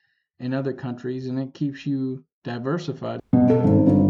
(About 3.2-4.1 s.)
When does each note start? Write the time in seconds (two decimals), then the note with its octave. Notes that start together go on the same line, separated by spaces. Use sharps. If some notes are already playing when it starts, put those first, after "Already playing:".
3.33 B2
3.50 A4
3.64 G#1
3.86 G1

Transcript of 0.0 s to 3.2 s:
in other countries, and it keeps you diversified.